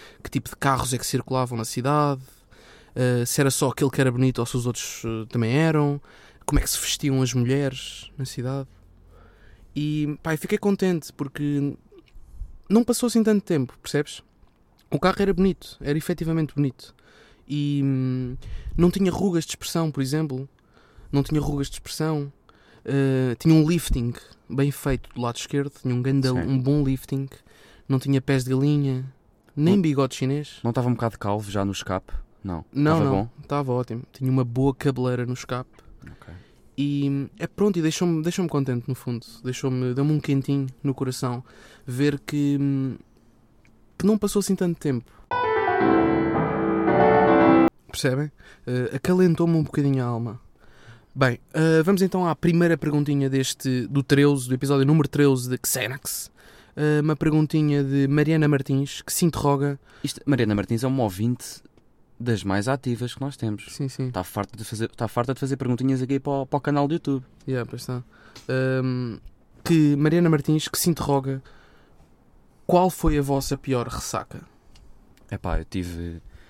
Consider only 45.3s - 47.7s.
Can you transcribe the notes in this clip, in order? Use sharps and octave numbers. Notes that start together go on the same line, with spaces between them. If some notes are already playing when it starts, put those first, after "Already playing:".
B4
A4
G4
F#4
E1 D2 D3 C4 E4
A1 A2 E3 G3
C2 B2 F#3 A3 D4 F#4
F#4 A4
D4 F#4
C4 E4
C2 C3 E3 C4 E4